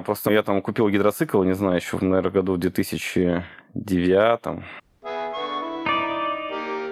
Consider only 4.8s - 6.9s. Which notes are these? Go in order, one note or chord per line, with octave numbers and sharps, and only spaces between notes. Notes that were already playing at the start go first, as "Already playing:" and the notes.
B3 G#4 E5
D3 B3 C#6
E4
D#4 D5
A#3 G4 A#4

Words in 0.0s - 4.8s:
Просто я там купил гидроцикл, не знаю, еще, наверное, году в 2009.